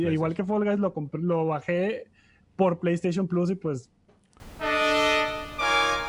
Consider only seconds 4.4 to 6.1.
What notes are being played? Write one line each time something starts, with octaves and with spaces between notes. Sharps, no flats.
D4 A4 D#5
D#4 F4 A#4 C#5 G#5 D6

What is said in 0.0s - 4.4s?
Y igual que Fall Guys lo, compré- lo bajé por PlayStation Plus y pues